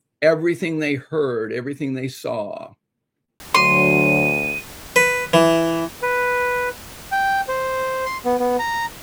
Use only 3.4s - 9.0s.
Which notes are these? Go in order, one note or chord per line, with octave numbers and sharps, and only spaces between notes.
D2 D3 F#3 C6 D#7
B4
E3
B4
G5
C5
C6
B3
B3
A#5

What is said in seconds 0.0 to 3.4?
everything they heard, everything they saw.